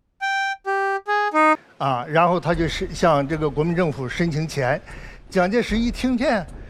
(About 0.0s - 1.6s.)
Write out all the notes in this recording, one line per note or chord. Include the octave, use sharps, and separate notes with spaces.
G5
G4
G#4
D#4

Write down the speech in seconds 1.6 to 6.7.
啊！然后他就是向这个国民政府申请钱。蒋介石一听见，